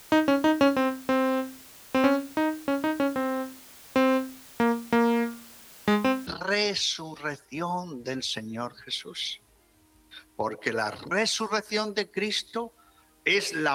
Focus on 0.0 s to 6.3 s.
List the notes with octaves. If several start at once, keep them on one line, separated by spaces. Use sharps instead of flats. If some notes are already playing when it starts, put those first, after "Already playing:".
D#4
C#4
D#4
C#4
C4
C4
C4
C#4
D#4
C#4
D#4
C#4
C4
C4
A#3
A#3
G#3
C4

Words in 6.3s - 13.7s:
resurrección del Señor Jesús. Porque la resurrección de Cristo es la